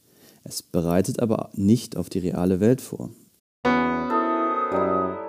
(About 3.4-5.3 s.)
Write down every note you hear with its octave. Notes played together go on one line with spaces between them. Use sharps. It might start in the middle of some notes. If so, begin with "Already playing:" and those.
E2 B3 C#4 F#4
D#3 E4 A4 C5 D#6
F#2 G3 D#4 E4